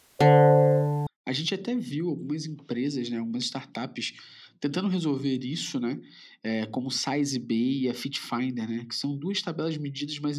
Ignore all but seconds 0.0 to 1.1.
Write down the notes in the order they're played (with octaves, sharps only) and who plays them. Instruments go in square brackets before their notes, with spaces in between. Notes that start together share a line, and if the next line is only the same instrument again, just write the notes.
[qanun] D3 [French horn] C5